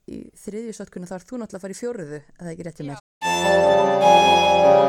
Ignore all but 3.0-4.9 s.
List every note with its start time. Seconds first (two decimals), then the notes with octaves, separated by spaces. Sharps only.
3.23 F2 A5
3.43 G3
3.62 C#3
3.82 G3
4.02 F2 G#5
4.22 F2
4.42 G3
4.62 C#3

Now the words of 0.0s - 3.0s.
í þriðjusótkuna þá er þú náttúrulega að fara í fjóruðu, eða ekki rétt í mér.